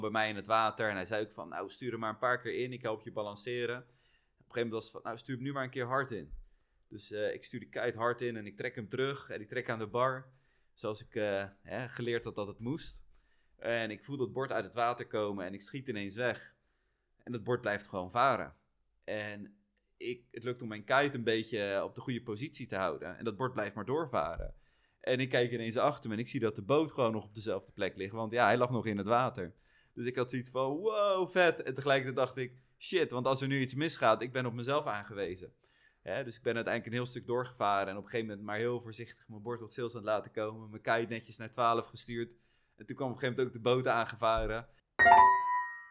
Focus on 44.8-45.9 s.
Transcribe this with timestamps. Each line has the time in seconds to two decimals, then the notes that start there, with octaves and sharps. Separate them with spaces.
44.99 A#6
45.05 F5
45.11 A5
45.17 B5